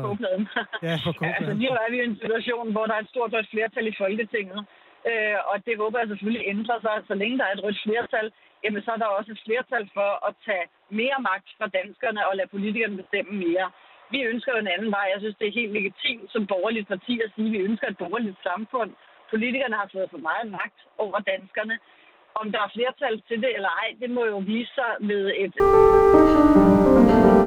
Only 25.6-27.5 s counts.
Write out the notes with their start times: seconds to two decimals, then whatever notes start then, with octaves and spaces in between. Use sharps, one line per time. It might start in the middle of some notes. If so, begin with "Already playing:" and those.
Already playing: G4 A4
25.73 A4
25.93 G4
26.14 D#4
26.35 D4
26.55 G3
26.65 G3
26.85 C4
26.96 A#3
27.09 A3
27.23 G3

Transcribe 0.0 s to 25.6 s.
På kogepladen. ja, på kogepladen. Ja, altså, lige er vi i en situation, hvor der er et stort flertal i Folketinget, øh, og det håber jeg selvfølgelig ændrer sig. Så længe der er et rødt flertal, jamen, så er der også et flertal for at tage mere magt fra danskerne og lade politikerne bestemme mere. Vi ønsker jo en anden vej. Jeg synes, det er helt legitimt som borgerligt parti at sige, at vi ønsker et borgerligt samfund. Politikerne har fået for meget magt over danskerne. Om der er flertal til det eller ej, det må jo vise sig med et